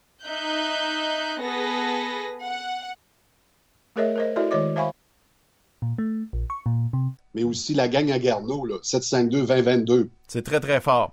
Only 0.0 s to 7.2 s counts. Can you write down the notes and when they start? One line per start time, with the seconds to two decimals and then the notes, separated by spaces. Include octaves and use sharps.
0.23 D#4 E5 F#6 G6
1.41 B3 G#4 A4 B4 A#6
2.44 F#5
3.96 A3 G#4 A#4 C#5 D#5 E5
4.16 A#4 C5 D#5
4.36 E4 F#4 A4 D5 E5
4.51 D#3 G#3 C#5 D#5 D6
4.76 C5 E5 F5 G#5 B5 C#6
5.82 A#2
5.98 A3
6.33 A#1
6.50 C#6
6.66 A#2
6.93 C3